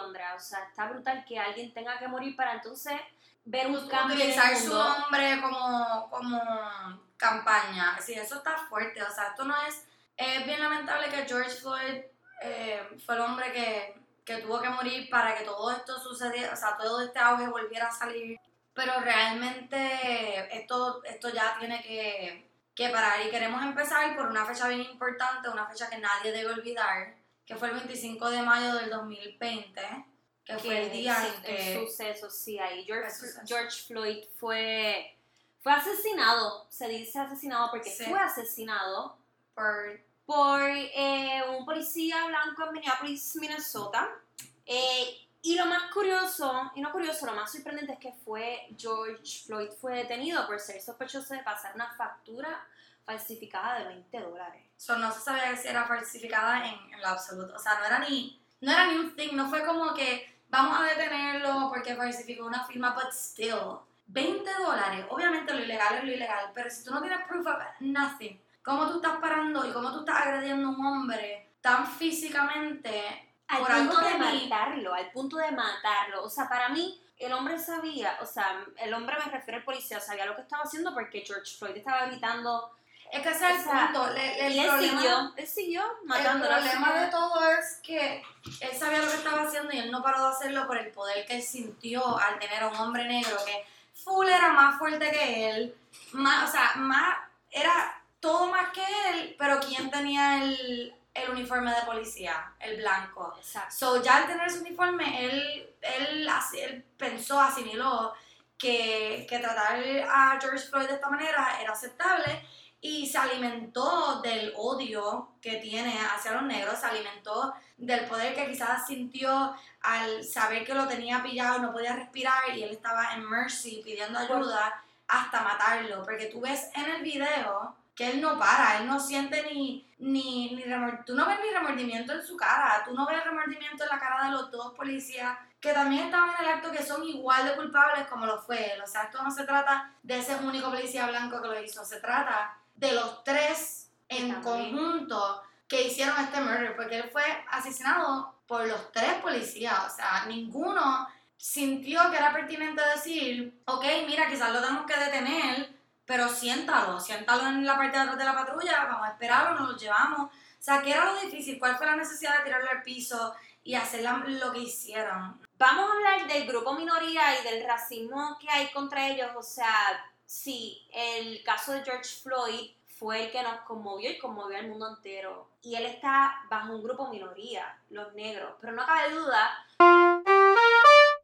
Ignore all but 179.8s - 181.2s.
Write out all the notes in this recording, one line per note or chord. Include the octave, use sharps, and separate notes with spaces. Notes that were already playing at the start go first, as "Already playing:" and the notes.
Already playing: F4
G4
A#4
D5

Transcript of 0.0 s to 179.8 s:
Andrea? O sea, está brutal que alguien tenga que morir para entonces ver un cambio en el Utilizar su mundo. nombre como, como campaña. Sí, eso está fuerte. O sea, esto no es... Es bien lamentable que George Floyd eh, fue el hombre que, que tuvo que morir para que todo esto sucediera, o sea, todo este auge volviera a salir. Pero realmente esto, esto ya tiene que, que parar y queremos empezar por una fecha bien importante, una fecha que nadie debe olvidar, que fue el 25 de mayo del 2020, que fue el día sí, en que... el suceso, sí, ahí George. George Floyd fue, fue asesinado, se dice asesinado porque Sí. fue asesinado por por eh, un policía blanco en Minneapolis, Minnesota. Eh, y lo más curioso, y no curioso, lo más sorprendente es que fue George Floyd fue detenido por ser sospechoso de pasar una factura falsificada de 20 dólares. So, no se sabía si era falsificada en, en lo absoluto. O sea, no era ni, no era ni un thing, no fue como que vamos a detenerlo porque falsificó una firma, but still. 20 dólares, obviamente lo ilegal es lo ilegal, pero si tú no tienes proof of nothing, ¿cómo tú estás parando y cómo tú estás agrediendo a un hombre tan físicamente Al por punto de ni- matarlo, al punto de matarlo. O sea, para mí, el hombre sabía, o sea, el hombre me refiero al policía, sabía lo que estaba haciendo porque George Floyd estaba gritando. Es que ese es el punto. Le- el y él problema- siguió, él siguió matando El problema de todo es que él sabía lo que estaba haciendo y él no paró de hacerlo por el poder que él sintió al tener a un hombre negro que full era más fuerte que él, más, o sea, más, era todo más que él, pero ¿quién tenía el, el uniforme de policía? El blanco. Exacto. So, ya al tener ese uniforme, él, él, él pensó, asimiló que, que tratar a George Floyd de esta manera era aceptable y se alimentó del odio que tiene hacia los negros, se alimentó del poder que quizás sintió al saber que lo tenía pillado, no podía respirar y él estaba en mercy pidiendo ayuda hasta matarlo, porque tú ves en el video que él no para, él no siente ni, ni, ni remor- tú no ves ni remordimiento en su cara, tú no ves remordimiento en la cara de los dos policías que también estaban en el acto que son igual de culpables como lo fue él, o sea, esto no se trata de ese único policía blanco que lo hizo, se trata de los tres en También. conjunto que hicieron este murder, porque él fue asesinado por los tres policías, o sea, ninguno sintió que era pertinente decir, ok, mira, quizás lo tenemos que detener, pero siéntalo, siéntalo en la parte de atrás de la patrulla, vamos a esperarlo, nos lo llevamos. O sea, ¿qué era lo difícil? ¿Cuál fue la necesidad de tirarlo al piso y hacer lo que hicieron? Vamos a hablar del grupo minoría y del racismo que hay contra ellos. O sea, sí, el caso de George Floyd fue el que nos conmovió y conmovió al mundo entero. Y él está bajo un grupo minoría, los negros. Pero no cabe duda